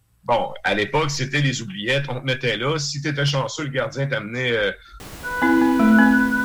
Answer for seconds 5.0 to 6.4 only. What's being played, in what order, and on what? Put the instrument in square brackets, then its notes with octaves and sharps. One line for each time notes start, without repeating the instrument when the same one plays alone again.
[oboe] B4
[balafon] C4 E4
C4
A3
C4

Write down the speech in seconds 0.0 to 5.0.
Bon, à l'époque, c'était les oubliettes. On te mettait là. Si t'étais chanceux, le gardien t'amenait euh,